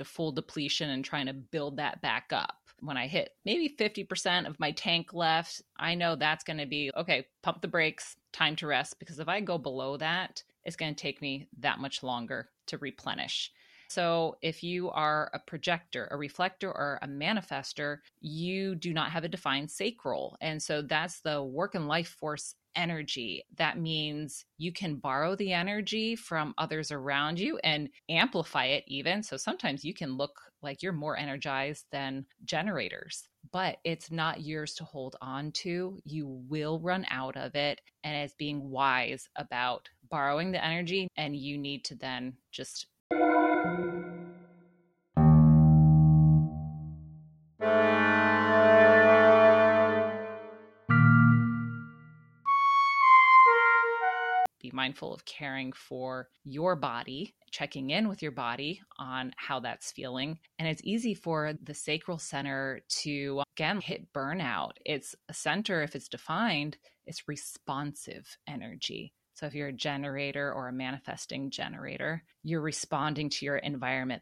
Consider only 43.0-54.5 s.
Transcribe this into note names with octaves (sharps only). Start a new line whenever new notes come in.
D#4 F4 B4 F5 F#5
F3
D#2
G#2 A3
A#2 D#3 A#3 D6 F6 B6
C#6
C6
A#4
F#5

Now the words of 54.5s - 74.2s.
be mindful of caring for your body checking in with your body on how that's feeling. And it's easy for the sacral center to, again, hit burnout. It's a center, if it's defined, it's responsive energy. So, if you're a generator or a manifesting generator, you're responding to your environment,